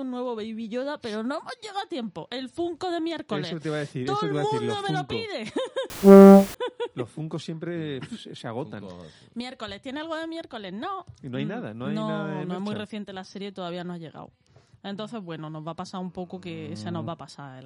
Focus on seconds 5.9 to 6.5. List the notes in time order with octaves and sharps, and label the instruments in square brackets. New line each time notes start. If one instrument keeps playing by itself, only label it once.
[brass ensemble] G3